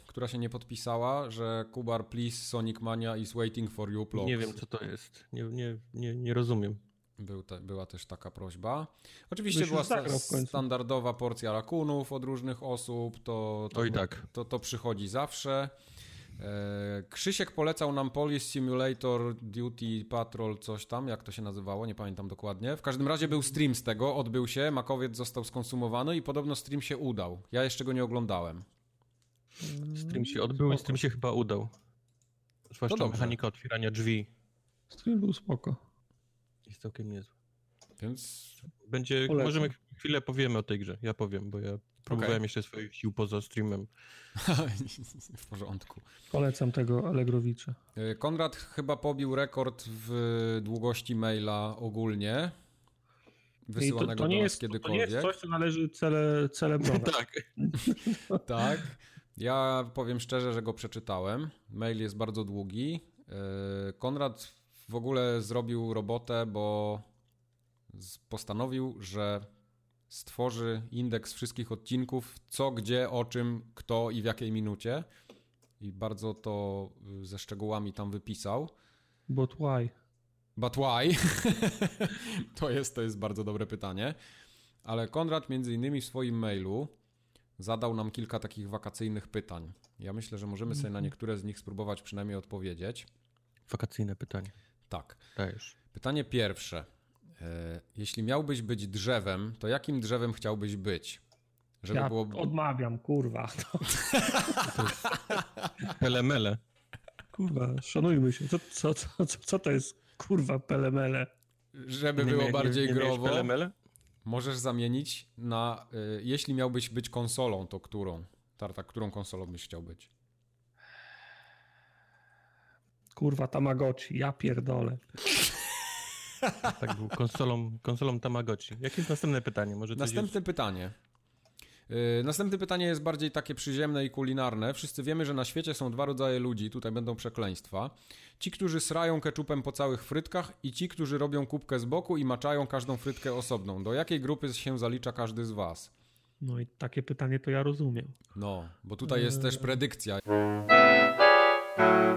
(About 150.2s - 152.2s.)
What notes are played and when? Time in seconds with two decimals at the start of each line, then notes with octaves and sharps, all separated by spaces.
150.28 G#2
150.70 A2 C3 B3 E5
151.19 F4 G4 G#4 B4 C#5 D5
151.78 A2 F#3 E4